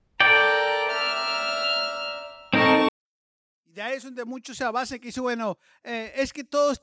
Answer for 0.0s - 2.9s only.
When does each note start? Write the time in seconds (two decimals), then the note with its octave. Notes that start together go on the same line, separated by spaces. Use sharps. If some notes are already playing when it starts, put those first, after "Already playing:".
0.20 A4 A#4 D5 G5 A#5
0.87 E5 A#5 F6
2.53 C4 D#4 A4 A#4 A5 C#6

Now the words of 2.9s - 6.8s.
Y de ahí es donde muchos se abasan que dicen, bueno, eh, es que todos